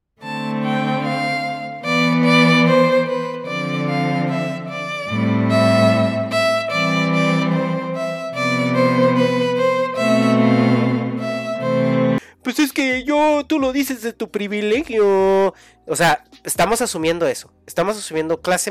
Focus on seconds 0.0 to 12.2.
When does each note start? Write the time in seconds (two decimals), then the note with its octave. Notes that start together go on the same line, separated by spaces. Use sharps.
0.22 D3 A3 C4 A5
0.62 G5
1.03 F5
1.84 E3 B3 D5
2.24 D5
2.66 C5
3.06 B4
3.47 D3 F3 C4 D5
3.87 F5
4.28 E5
4.68 D5
5.09 A2 G3 C4
5.50 E5
6.31 E5
6.71 E3 G3 C4 D5
7.13 D5
7.52 C5
7.93 E5
8.33 C3 F3 B3 D5
8.75 C5
9.16 B4
9.56 C5
9.96 B2 A3 C4 E5
10.37 F5
11.18 E5
11.59 C3 E3 A3 C4 C5